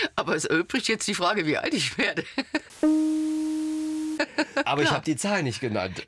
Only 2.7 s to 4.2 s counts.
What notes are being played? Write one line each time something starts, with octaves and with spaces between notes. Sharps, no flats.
D#4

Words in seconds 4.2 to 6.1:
Aber ich habe die Zahl nicht genannt.